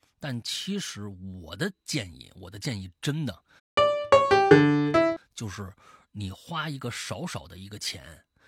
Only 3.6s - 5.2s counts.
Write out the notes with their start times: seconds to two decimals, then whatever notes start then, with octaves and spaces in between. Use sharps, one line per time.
3.77 D5
4.12 C#5
4.31 G4
4.51 D3
4.94 E4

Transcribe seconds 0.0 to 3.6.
但其实我的建议，我的建议真的